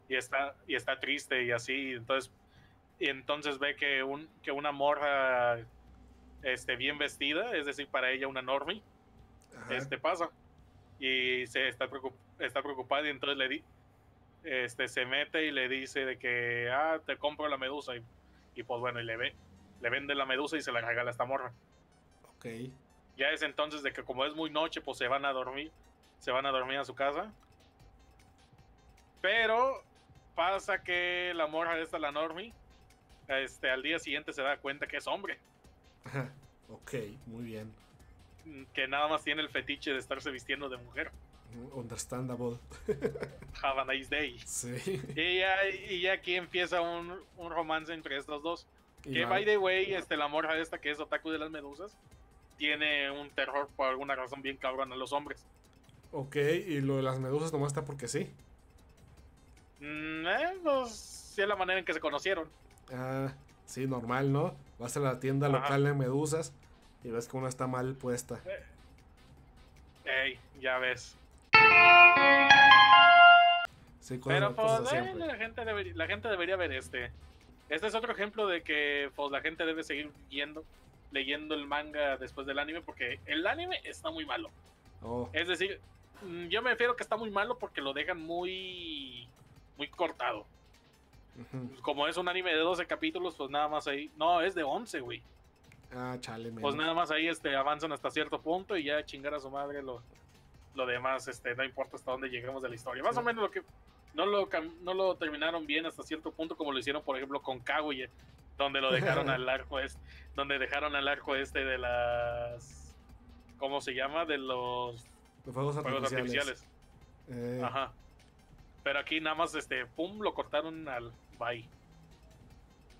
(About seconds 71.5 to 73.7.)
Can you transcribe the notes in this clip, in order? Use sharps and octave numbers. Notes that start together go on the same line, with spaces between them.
A4
F4
C#4
G#5
C6
F5